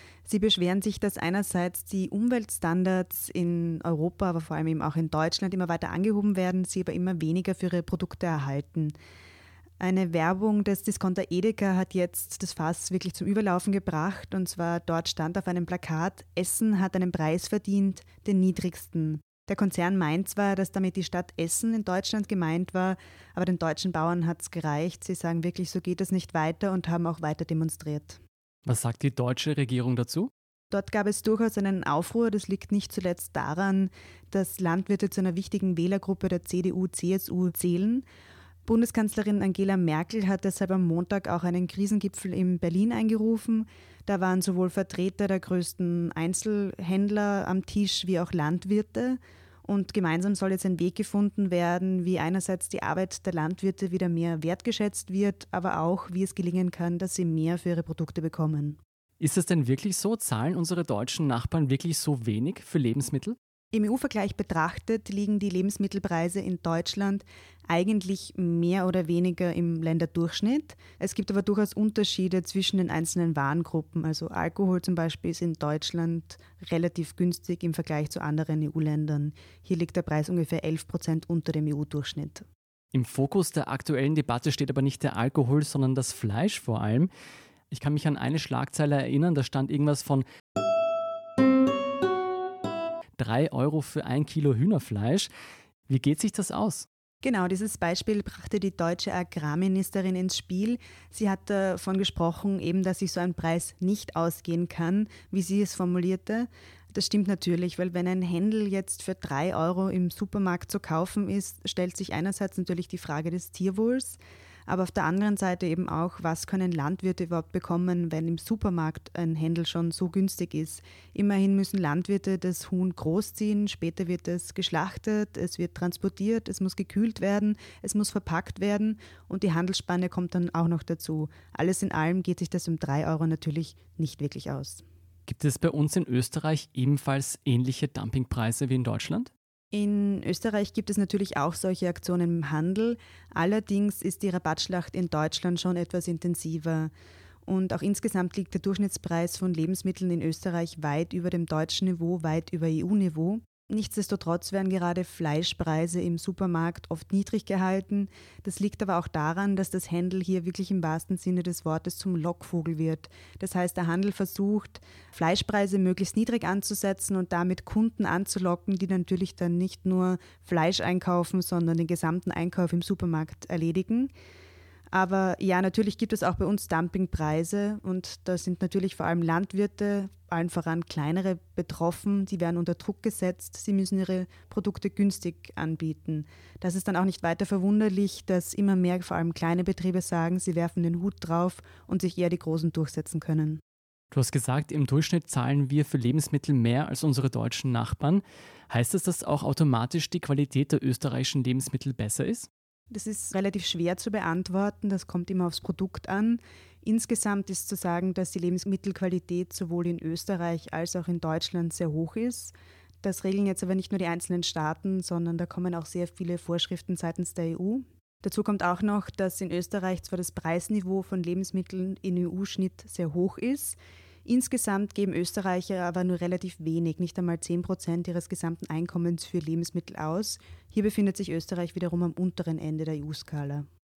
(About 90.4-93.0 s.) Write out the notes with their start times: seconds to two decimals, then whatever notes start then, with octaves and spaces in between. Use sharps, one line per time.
90.56 E5
91.38 C4
91.67 C#5
92.02 F#4
92.64 E4